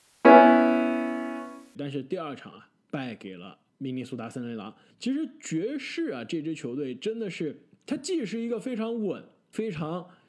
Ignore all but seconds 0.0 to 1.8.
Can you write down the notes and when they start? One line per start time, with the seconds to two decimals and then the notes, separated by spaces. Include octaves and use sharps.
0.25 B3 C#4 E4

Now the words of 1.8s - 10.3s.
但是第二场啊，败给了明尼苏达森林狼。其实爵士啊这支球队真的是，它既是一个非常稳、非常